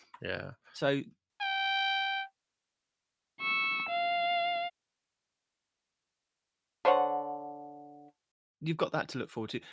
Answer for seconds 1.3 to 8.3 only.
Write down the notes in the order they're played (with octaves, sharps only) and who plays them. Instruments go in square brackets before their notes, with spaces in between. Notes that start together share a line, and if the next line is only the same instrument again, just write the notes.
[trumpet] G5
[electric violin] C#6 E6
F5
[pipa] D3 C5 C#5 F#5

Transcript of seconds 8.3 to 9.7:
you've got that to look forward to.